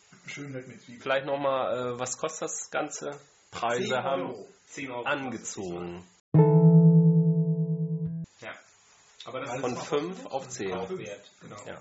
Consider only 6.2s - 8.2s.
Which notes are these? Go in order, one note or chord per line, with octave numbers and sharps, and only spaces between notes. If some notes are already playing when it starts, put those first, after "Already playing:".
D#3 E3 A4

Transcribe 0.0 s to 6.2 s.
Schön nett mit Zwiebeln. Vielleicht nochmal, äh, was kostet das Ganze? Preise 10 haben Euro. 10 Euro. angezogen.